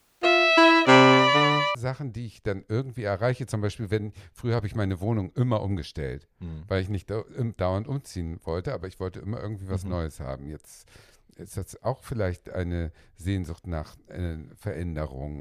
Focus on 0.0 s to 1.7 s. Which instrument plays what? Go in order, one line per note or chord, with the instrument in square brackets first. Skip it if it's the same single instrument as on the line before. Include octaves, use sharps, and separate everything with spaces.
[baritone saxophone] F4 [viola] E5
[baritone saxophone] E4
[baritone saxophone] C3 [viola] D5 B5
[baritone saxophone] D3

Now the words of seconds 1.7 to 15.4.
Sachen, die ich dann irgendwie erreiche. Zum Beispiel, wenn, früher habe ich meine Wohnung immer umgestellt, Hm. weil ich nicht im- dauernd umziehen wollte, aber ich wollte immer irgendwie was Mhm. Neues haben. Jetzt ist das auch vielleicht eine Sehnsucht nach äh, Veränderung